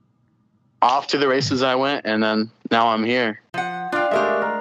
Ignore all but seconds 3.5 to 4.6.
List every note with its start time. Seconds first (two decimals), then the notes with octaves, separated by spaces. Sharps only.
3.54 F3 F#5
3.92 D4 F4 F5 G5
4.11 G#3 A3 G4 A#4 E5
4.42 A#4